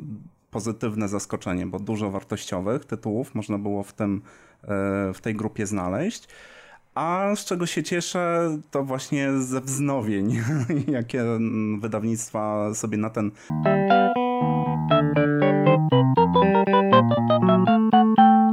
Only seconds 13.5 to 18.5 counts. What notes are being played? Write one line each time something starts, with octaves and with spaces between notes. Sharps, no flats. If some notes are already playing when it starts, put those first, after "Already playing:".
Already playing: D#2
G3 E5
B3 F5
B3
D#2
D#2
D3 E5
D3 D5
G3 C#5
D#3 C5
C3 B4
F2 A#4
B4
G3
A#4
G3
B4
A#2 C5
D5
A#2
D#5
F#3
E5
A3 F5
A3 F#5
A3 G5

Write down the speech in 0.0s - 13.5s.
pozytywne zaskoczenie, bo dużo wartościowych tytułów można było w, tym, w tej grupie znaleźć. A z czego się cieszę, to właśnie ze wznowień, jakie wydawnictwa sobie na ten